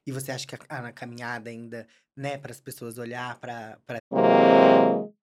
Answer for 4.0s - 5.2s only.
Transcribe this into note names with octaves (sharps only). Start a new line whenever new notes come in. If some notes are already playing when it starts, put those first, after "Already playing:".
C3 E3 F#3 G#3 A#3 C4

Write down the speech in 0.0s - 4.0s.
E você acha que a, a caminhada ainda, né, para as pessoas olhar para a